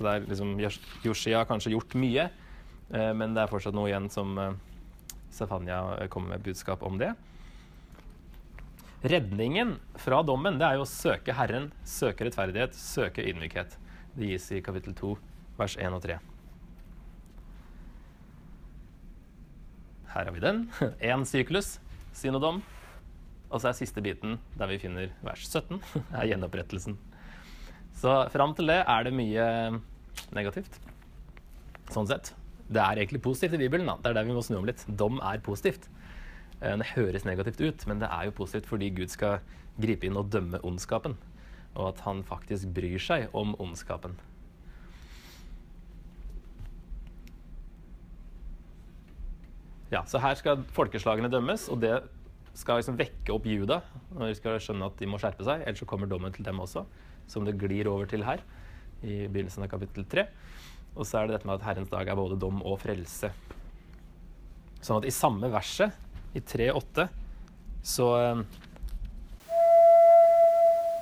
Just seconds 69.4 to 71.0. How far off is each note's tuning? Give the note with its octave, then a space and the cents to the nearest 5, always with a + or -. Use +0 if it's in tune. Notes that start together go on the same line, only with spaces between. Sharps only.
E5 +35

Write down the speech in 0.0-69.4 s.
det er liksom Yoshia har kanskje gjort mye, eh, men det er fortsatt noe igjen som eh, kommer med budskap om det. Redningen fra dommen det er jo å søke Herren, søke rettferdighet, søke ydmykhet. Det gis i kapittel 2, vers 1 og 3. Her har vi den. Én syklus, synodom. Og så er siste biten, der vi finner vers 17, er gjenopprettelsen. Så fram til det er det mye negativt. Sånn sett. Det er egentlig positivt i Bibelen. Da. Det er der vi må snu om litt. Dom er positivt. Eh, Det høres negativt ut, men det er jo positivt fordi Gud skal gripe inn og dømme ondskapen. Og at han faktisk bryr seg om ondskapen. Ja, så her skal folkeslagene dømmes, og det skal liksom vekke opp Juda når de skal skjønne at de må skjerpe seg. Ellers så kommer dommen til dem også, som det glir over til her i begynnelsen av kapittel 3. Og så er det dette med at Herrens dag er både dom og frelse. Sånn at i samme verset, i 3.8, så um,